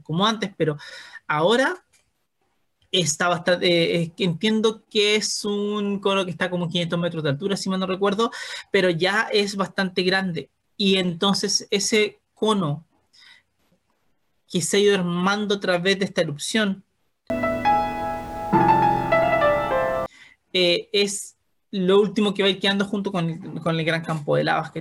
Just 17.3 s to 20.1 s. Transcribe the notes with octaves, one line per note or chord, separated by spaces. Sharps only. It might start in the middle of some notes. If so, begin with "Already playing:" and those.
Already playing: A2 B3 D4 E5
E5
G#5
C2 C3 F3 A5
G#5
A5
G#5
E5
F5
E5
D5
C5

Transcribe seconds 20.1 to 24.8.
eh, es lo último que va a ir quedando junto con el, gran campo de lavas que